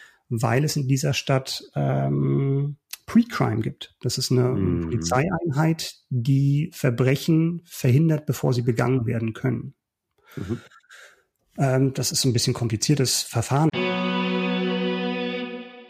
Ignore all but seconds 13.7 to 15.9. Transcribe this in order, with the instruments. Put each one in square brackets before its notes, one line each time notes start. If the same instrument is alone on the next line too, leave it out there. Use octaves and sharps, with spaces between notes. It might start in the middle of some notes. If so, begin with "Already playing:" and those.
[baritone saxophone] F#3 [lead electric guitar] B3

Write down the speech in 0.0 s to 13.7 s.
weil es in dieser Stadt ähm, Pre-Crime gibt. Das ist eine mm. Polizeieinheit, die Verbrechen verhindert, bevor sie begangen werden können. Mhm. Ähm, das ist ein bisschen kompliziertes Verfahren.